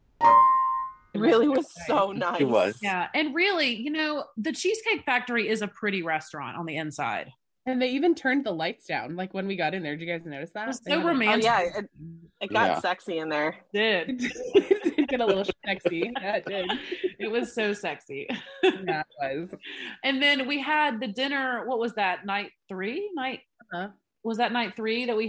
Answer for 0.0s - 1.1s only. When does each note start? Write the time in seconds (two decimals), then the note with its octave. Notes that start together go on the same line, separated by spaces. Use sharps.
0.21 A#5 C6